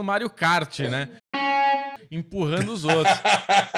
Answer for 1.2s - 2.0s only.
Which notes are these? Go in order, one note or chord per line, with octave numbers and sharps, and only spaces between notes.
C#4